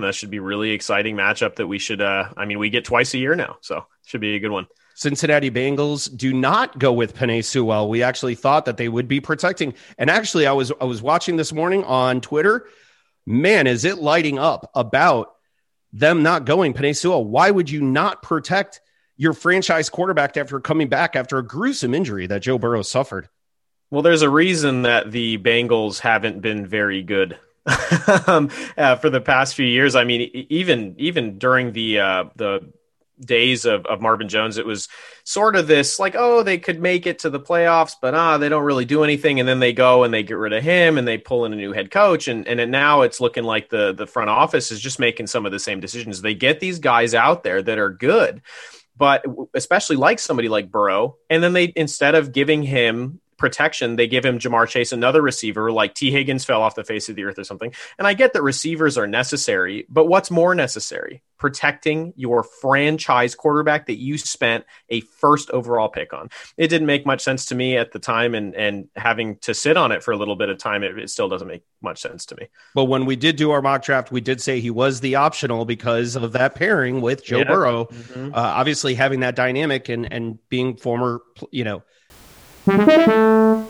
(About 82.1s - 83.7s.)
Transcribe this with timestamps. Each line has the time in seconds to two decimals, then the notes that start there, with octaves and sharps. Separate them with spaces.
82.67 G3
82.77 G#3
82.87 D#4
82.97 E4
83.07 A3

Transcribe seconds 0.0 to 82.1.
That should be really exciting matchup that we should. Uh, I mean, we get twice a year now, so should be a good one. Cincinnati Bengals do not go with Penei Sewell. We actually thought that they would be protecting, and actually, I was I was watching this morning on Twitter. Man, is it lighting up about them not going Penei Sewell? Why would you not protect? Your franchise quarterback after coming back after a gruesome injury that Joe Burrow suffered. Well, there's a reason that the Bengals haven't been very good um, uh, for the past few years. I mean, even even during the uh, the days of, of Marvin Jones, it was sort of this like, oh, they could make it to the playoffs, but ah, they don't really do anything. And then they go and they get rid of him and they pull in a new head coach. And and now it's looking like the the front office is just making some of the same decisions. They get these guys out there that are good but especially like somebody like Burrow, and then they instead of giving him protection, they give him Ja'Marr Chase, another receiver, like Tee Higgins fell off the face of the earth or something. And I get that receivers are necessary, but what's more necessary? Protecting your franchise quarterback that you spent a first overall pick on. It didn't make much sense to me at the time, and and having to sit on it for a little bit of time, it, it still doesn't make much sense to me. But when we did do our mock draft, we did say he was the optional because of that pairing with Joe Burrow. Mm-hmm. Uh, obviously, having that dynamic and and being former, you know.